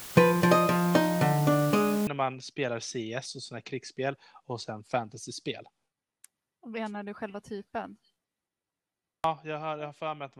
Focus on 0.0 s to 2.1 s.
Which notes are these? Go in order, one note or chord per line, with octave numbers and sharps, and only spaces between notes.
F3 B4
F3
D#5
F3
D#4
D3
D4
G#3 D#5